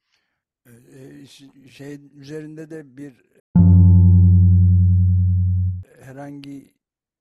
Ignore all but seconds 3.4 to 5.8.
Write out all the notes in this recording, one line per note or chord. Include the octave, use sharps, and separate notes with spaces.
F#2 F3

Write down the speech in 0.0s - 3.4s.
E, şey üzerinde de bir